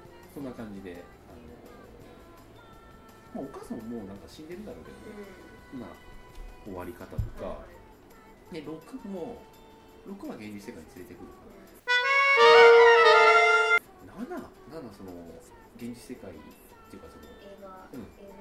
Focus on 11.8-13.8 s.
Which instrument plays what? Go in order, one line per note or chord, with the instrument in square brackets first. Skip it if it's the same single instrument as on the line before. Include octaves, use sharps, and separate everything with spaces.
[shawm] B4
C#5
[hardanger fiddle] A#4 [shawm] D5
[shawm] D#5
F#5
F5
B5
A#5
E5
[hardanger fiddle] A4 [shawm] D#5
[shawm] F5
F5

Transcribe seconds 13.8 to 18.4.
7 7その 現実世界っていうかその映画うん。